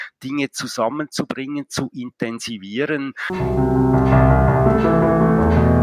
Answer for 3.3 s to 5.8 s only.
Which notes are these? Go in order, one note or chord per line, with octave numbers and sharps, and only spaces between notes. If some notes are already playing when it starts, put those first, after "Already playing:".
Already playing: F#3
C2
C3
C3
C2
C2
C2
C2
A3
E3
E3
A3
E2
B2